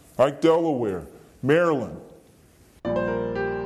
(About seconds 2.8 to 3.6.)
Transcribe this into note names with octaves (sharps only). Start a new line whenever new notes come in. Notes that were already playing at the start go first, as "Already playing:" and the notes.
A#1 A#2 G3 D5
C5
A#4
G4